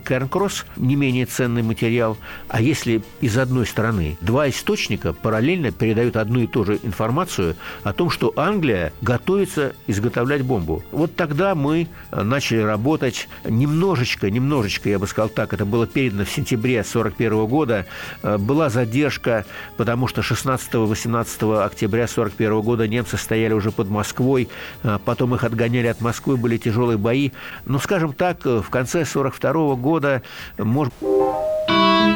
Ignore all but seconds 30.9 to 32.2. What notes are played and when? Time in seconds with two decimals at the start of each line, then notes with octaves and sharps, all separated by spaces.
31.02 D#4 G4 C5
31.20 C5 G5 A5
31.33 D#5
31.69 G3 E4 C#6 F#6
32.00 C#2 G#3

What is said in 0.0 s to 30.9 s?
Кернкросс, не менее ценный материал. А если из одной стороны два источника параллельно передают одну и ту же информацию о том, что Англия готовится изготовлять бомбу. Вот тогда мы начали работать немножечко, немножечко, я бы сказал так, это было передано в сентябре 1941 года, э, была задержка, потому что 16-18 октября 1941 года немцы стояли уже под Москвой, э, потом их отгоняли от Москвы, были тяжелые бои. Но, скажем так, э, в конце 1942 года, может